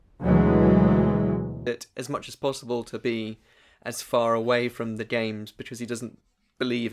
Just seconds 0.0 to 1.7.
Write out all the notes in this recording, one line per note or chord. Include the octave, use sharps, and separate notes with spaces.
D2 B2 E3 F#3 G#3